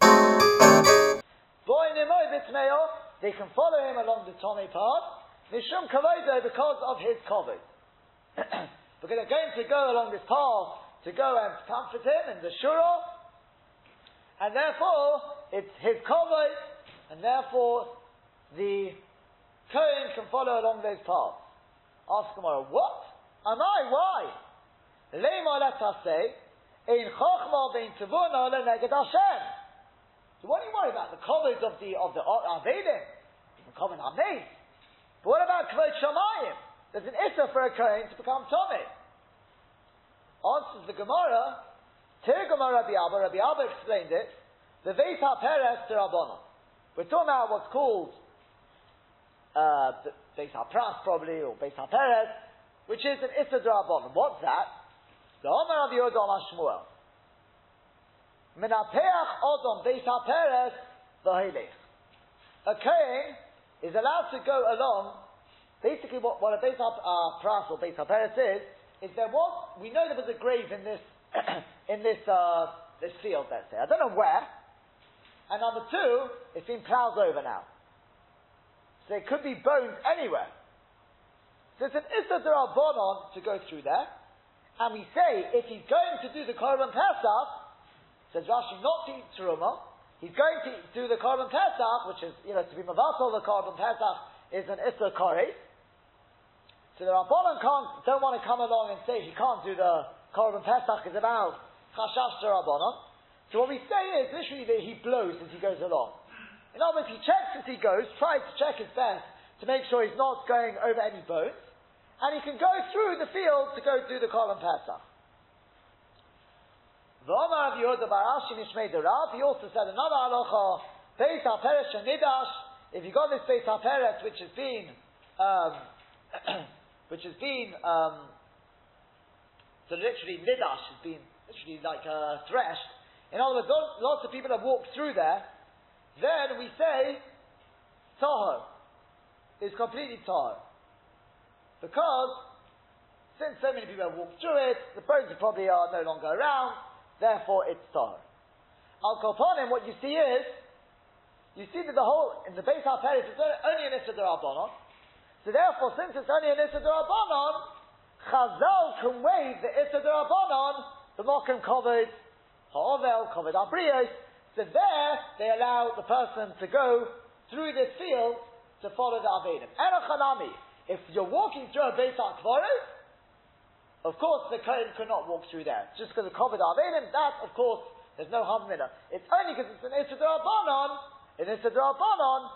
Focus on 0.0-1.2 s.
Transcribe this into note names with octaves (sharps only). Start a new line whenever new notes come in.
F#3 G#3 A3 C4 D#4 F#4
G#4 D6
C3 D#3 A3 D4 C#5 G5
D#4 G#4 C#5 B5 D6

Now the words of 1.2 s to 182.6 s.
Boy they can follow him along the Tomei path, Mishum Kavodo because of his Kovod. because they're going to go along this path to go and comfort him in the Shura, and therefore it's his Kovod, and therefore the Kohen can follow along those paths. Ask Gemara, what? Am I? Why? Lema say, in Hashem. So what do you worried about? The coverage of the of the Avelim, the common Amez. But what about Kvod Shamayim? There's an issa for a Kohen to become Tomei. Answers the Gemara. Tir Rabbi Abba. Rabbi Abba explained it. The Veis HaPeres to Rabbanon. We're talking about what's called uh, Beis HaPras probably, or Beis HaPeres, which is an Issa Rabbanon. What's that? The Omer of Yodom Shmuel. Menapeach Odom Beis HaPeres V'Helech. A Kohen is allowed to go along, basically what, what a Beis HaPras or Beis HaPeres is, is there was, we know there was a grave in this, in this, uh, this field, let's say. I don't know where. And number two, it's been ploughed over now. So there could be bones anywhere. So it's an Issa Bonon to go through there. And we say, if he's going to do the Korban Pesach, says Rashi, not to eat Teruma, he's going to do the Korban Pesach, which is, you know, to be Mavatal the Korban Pesach is an Issa Kore. So the Rabbanon can't, don't want to come along and say he can't do the Korban Pesach is about Chashash Rabbanon. So what we say is literally that he blows as he goes along. In other words, he checks as he goes, tries to check his best to make sure he's not going over any bones and he can go through the field to go through the Kolam Pesach. V'omar of Yehuda Barashi Nishmei Rav, he also said another halacha, Beis HaPeres Shenidash, if you got this Beis HaPeres which has been, um, which has been, um, so literally Nidash has been literally like uh, threshed, in other words, lots of people have walked through there, then we say, Tahor is completely Tahor. Because, since so many people have walked through it, the bones probably are no longer around, therefore it's tar. Al Koponim, what you see is, you see that the whole, in the base Paris, it's only an Issa Rabbanon. So therefore, since it's only an Issa Rabbanon, Chazal can waive the Issa Rabbanon, the Mokum Kovid, Ha'ovel, Kovid Abrios, so there, they allow the person to go through this field to follow the Avelim. Erachanami, if you're walking through a Beit HaKvaris, of course the Kohen could not walk through there. Just because of Kovid Avenim, that, of course, there's no harm in it. It's only because it's an Issa Rabbanon, in Issa Rabbanon,